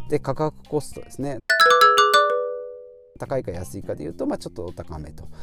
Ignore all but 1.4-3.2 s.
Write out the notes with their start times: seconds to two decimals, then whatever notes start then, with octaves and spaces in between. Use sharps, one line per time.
1.49 E5 F#6 A6
1.60 E6 G#6
1.66 B4 D6 F#6
1.81 G#4 E6 G#6
1.97 G#4 D6 F#6
2.14 D5 D6 F#6
2.30 B4